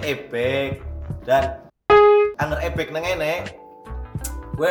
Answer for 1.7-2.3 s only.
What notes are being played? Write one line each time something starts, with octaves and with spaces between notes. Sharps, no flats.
G#4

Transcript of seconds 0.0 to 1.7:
ebek. Dan